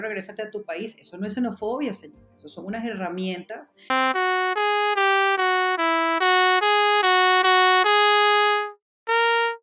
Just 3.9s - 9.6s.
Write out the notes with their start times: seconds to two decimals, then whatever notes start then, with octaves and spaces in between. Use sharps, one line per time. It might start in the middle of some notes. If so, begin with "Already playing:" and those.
Already playing: C4
4.14 F#4
4.56 G#4
4.96 G4
5.38 F#4
5.78 E4
6.20 F#4
6.61 G#4
7.03 F#4
7.44 F#4
7.84 G#4
9.08 A#4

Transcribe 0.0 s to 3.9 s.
regrésate a tu país. Eso no es xenofobia, señor. Eso son unas herramientas